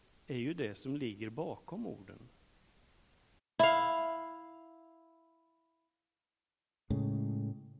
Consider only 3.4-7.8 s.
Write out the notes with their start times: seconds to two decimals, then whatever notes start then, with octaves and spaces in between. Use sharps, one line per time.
3.59 E4 F5
6.90 A2 C#3 G#3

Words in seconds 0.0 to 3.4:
är ju det som ligger bakom orden.